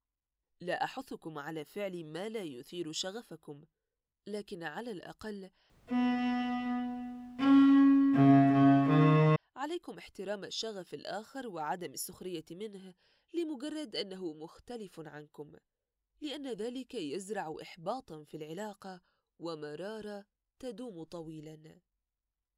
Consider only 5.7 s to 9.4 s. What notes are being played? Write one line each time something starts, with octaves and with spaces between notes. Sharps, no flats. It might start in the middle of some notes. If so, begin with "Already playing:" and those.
B3
C#4
C#3
C#3
D#3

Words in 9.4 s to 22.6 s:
عليكم احترام شغف الآخر وعدم السخرية منه لمجرد أنه مختلف عنكم لأن ذلك يزرع إحباطا في العلاقة ومرارة تدوم طويلا.